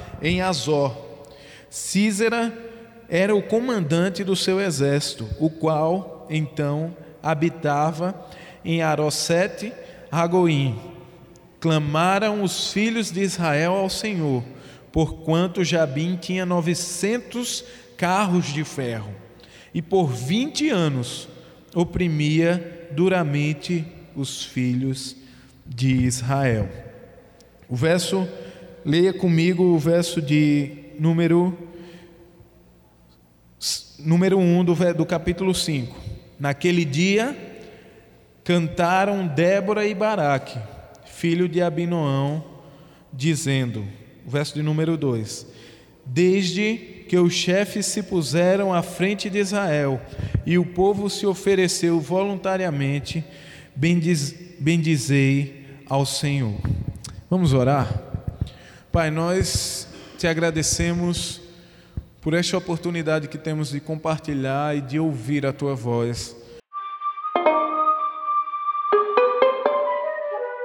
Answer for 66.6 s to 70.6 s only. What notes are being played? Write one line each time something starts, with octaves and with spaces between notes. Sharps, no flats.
D6
D6
D#6
F4 D#6
D#4 D6
D#6
D6
D6
G#4
B4
C5
B5
D5 C6
B5
D#5
D5
G#4
B4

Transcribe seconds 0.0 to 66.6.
em Azor. Císera era o comandante do seu exército, o qual então habitava em Arosete Ragoim. Clamaram os filhos de Israel ao Senhor, porquanto Jabim tinha novecentos carros de ferro, e por vinte anos oprimia duramente os filhos de Israel. O verso, leia comigo o verso de número número 1 do, do capítulo 5. Naquele dia cantaram Débora e Baraque, filho de Abinoão, dizendo, verso de número 2: Desde que os chefes se puseram à frente de Israel e o povo se ofereceu voluntariamente, bendiz, bendizei ao Senhor. Vamos orar? Pai, nós te agradecemos por esta oportunidade que temos de compartilhar e de ouvir a tua voz